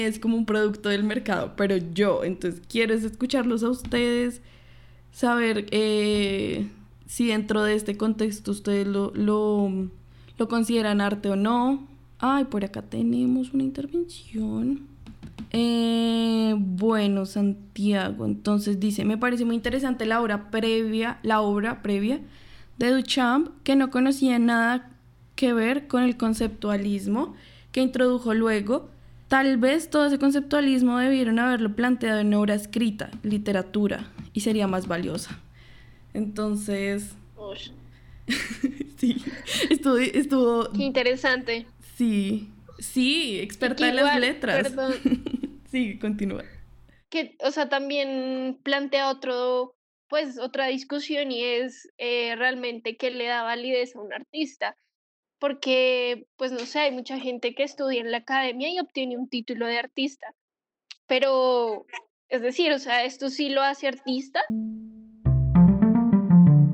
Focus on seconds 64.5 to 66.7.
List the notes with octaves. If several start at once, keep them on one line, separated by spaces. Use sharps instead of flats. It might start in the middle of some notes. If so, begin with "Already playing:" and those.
Already playing: A3
C2 C3
F3
G3
A3
A#3
G3
F3
D3